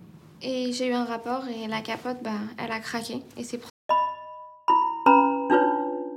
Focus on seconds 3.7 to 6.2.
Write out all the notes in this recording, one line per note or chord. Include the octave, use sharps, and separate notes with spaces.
D#5 B5
E4 B5
C#4 B4 A#5 B5
D4 D#4 F4 B4 C#5